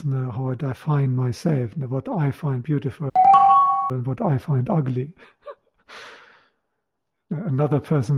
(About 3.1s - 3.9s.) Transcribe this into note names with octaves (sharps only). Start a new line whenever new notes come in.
F#5
G5
C#6